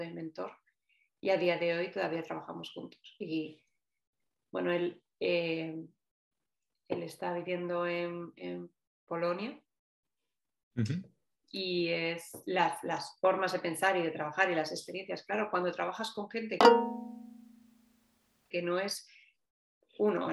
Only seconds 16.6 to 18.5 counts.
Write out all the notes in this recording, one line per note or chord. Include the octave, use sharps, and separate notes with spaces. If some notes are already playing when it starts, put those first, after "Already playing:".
A3 B3 A#4